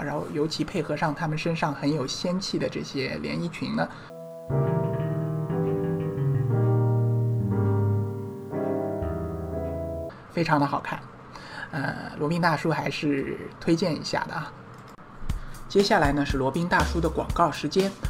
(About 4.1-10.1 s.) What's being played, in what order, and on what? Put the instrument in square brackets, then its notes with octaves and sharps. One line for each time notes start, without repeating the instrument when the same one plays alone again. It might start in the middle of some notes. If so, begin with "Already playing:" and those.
Already playing: [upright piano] E3 B3 E4
[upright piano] A#2 G3 A#3 E4 A#4 [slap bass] C#3
[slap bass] E3
D#3
C#3
D#3
[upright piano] G2 G3 B3 [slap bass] E3
[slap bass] D#3
E3
D#3
C#3
A#2
[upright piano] D#3 G3 A#3
[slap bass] G2
[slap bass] G#2 [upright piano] C#3 G3 A#3
[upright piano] G#2 D#3 G3 C#4 E4
[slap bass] E2
[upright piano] C#3 G#3 B3 E4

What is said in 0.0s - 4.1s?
然后，尤其配合上她们身上很有仙气的这些连衣裙呢，